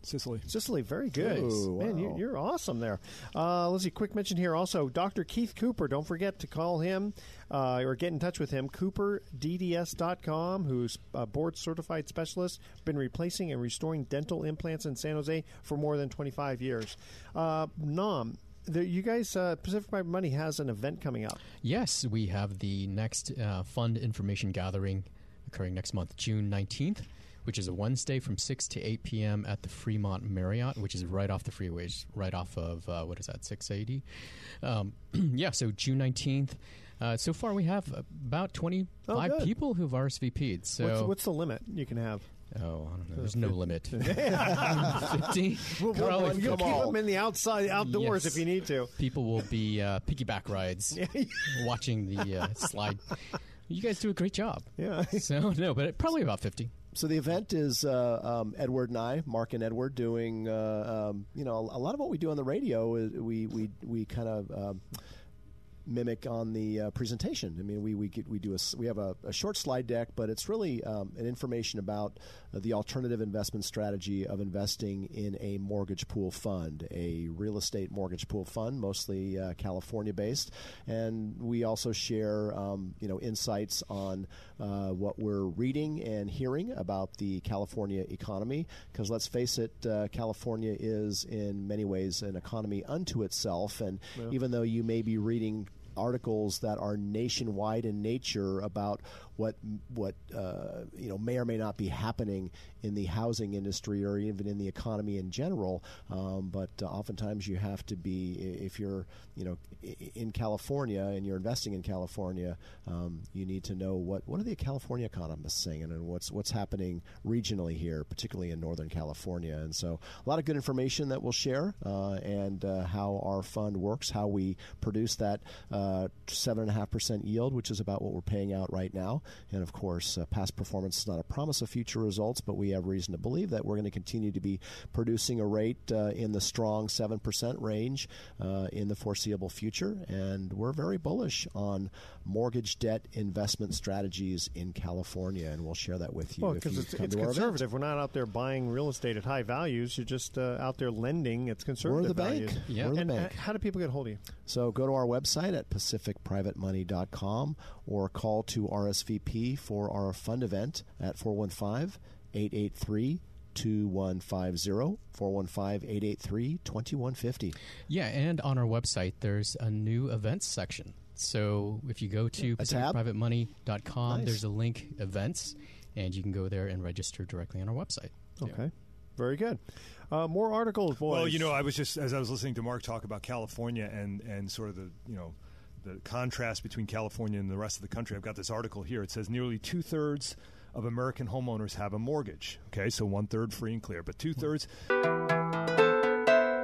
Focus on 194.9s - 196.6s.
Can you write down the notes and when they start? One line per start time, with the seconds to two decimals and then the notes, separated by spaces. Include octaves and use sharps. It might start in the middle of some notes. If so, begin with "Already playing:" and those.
Already playing: B3 G4 B4
195.03 E3
195.29 E3
195.53 A2
195.67 B4
195.77 B3 A4 C5
196.03 B3
196.27 B3 C5 E5